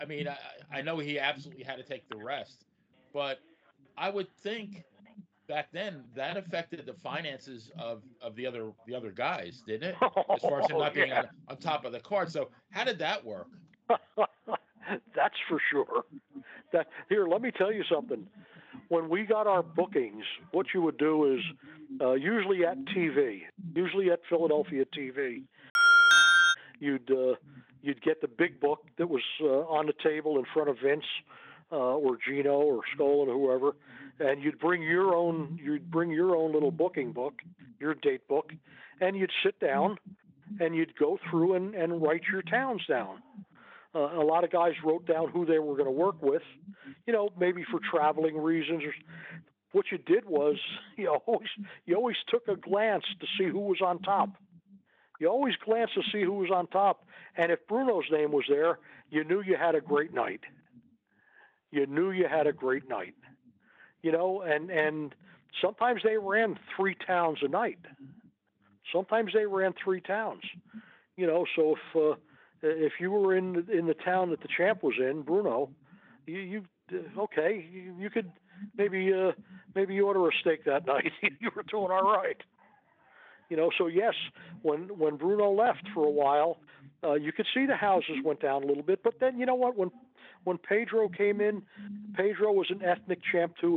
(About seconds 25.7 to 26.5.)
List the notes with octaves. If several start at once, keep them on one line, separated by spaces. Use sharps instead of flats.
F6
G6